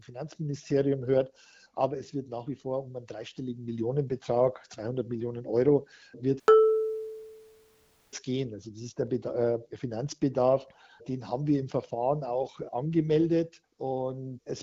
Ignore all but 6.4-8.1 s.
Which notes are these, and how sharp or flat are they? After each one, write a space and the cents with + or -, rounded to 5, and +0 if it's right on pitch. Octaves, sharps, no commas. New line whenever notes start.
A4 -5